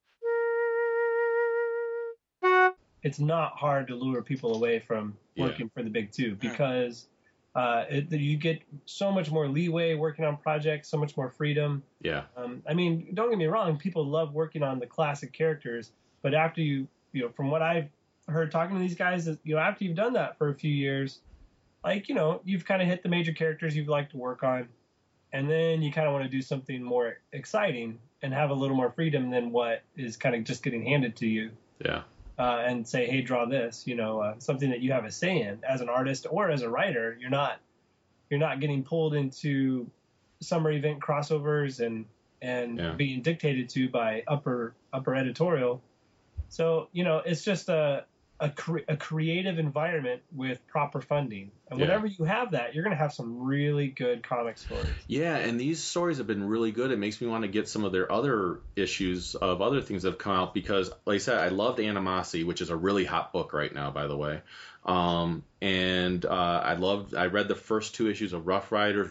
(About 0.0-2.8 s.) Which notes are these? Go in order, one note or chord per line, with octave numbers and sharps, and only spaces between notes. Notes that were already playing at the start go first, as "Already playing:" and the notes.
A#4
F#4 F#5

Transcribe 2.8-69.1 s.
it's not hard to lure people away from Yeah. working for the big two because uh, it, you get so much more leeway working on projects, so much more freedom. Yeah. Um, I mean, don't get me wrong, people love working on the classic characters, but after you, you know, from what I've heard talking to these guys, you know, after you've done that for a few years, like, you know, you've kind of hit the major characters you'd like to work on, and then you kind of want to do something more exciting and have a little more freedom than what is kind of just getting handed to you. Yeah. Uh, and say, hey, draw this, you know, uh, something that you have a say in as an artist or as a writer. You're not, you're not getting pulled into summer event crossovers and and Yeah. being dictated to by upper upper editorial. So you know, it's just a a, cre- a creative environment with proper funding, and Yeah. whenever you have that, you're going to have some really good comic stories. Yeah, and these stories have been really good. It makes me want to get some of their other issues of other things that have come out because, like I said, I loved Animosity, which is a really hot book right now, by the way. Um, and uh, I loved. I read the first two issues of Rough Riders.